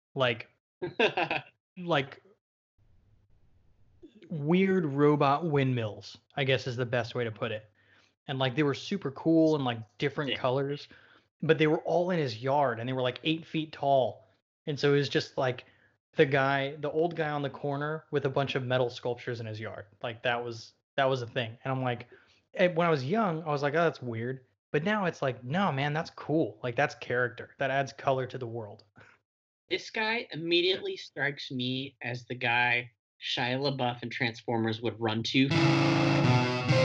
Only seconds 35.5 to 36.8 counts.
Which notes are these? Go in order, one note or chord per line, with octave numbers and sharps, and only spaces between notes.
C#3 E3
B2
D#3 C5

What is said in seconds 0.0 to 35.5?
Like like weird robot windmills, I guess is the best way to put it. And like they were super cool and like different Yeah. colors, but they were all in his yard and they were like eight feet tall. And so it was just like the guy, the old guy on the corner with a bunch of metal sculptures in his yard. Like that was that was a thing. And I'm like, when I was young, I was like, oh, that's weird. But now it's like, no, man, that's cool. Like that's character. That adds color to the world. this guy immediately strikes me as the guy Shia LaBeouf and Transformers would run to